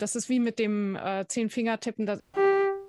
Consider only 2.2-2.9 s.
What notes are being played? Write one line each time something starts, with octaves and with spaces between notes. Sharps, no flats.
G4